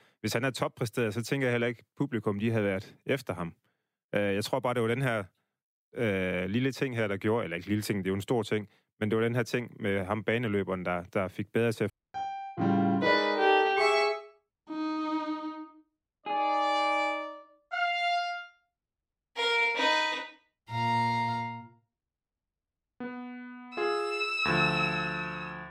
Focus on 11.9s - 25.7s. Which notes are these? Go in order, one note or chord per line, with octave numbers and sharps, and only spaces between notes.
G5
A2 C#3 G3 F4
G#3 D#4 A#4 B4 D5
G4 A4
G#4 E5 C#6 D6
D#4
D#4 G#4 D5
F5
A#4 F5
D#4 B4
A#2 F5 A#5
B3
F4 G#4 E6
D2 F3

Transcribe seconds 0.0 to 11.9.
hvis han er toppræsteret, så tænker jeg heller ikke, at publikum, de havde været efter ham. Øh, jeg tror bare, det var den her øh, lille ting her, der gjorde, eller ikke lille ting, det er jo en stor ting, men det var den her ting med ham baneløberen, der, der fik bedre til at